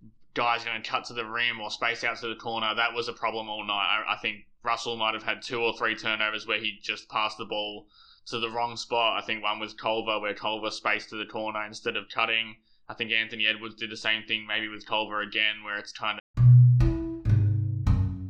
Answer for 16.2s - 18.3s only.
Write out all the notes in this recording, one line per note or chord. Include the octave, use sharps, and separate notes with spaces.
B2
E4
G#2 C3
F#2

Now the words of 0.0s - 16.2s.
guy's going to cut to the rim or space out to the corner. That was a problem all night. I, I think Russell might have had two or three turnovers where he just passed the ball to the wrong spot. I think one was Culver where Culver spaced to the corner instead of cutting. I think Anthony Edwards did the same thing, maybe with Culver again, where it's kind